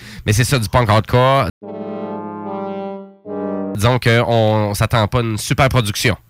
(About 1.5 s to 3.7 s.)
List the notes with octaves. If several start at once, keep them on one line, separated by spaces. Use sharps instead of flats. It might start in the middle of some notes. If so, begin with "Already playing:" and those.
G#2 F3 G3 A3
G3
G2 D#3 G3 G#3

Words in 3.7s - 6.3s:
Disons qu'on on s'attend pas à une super production.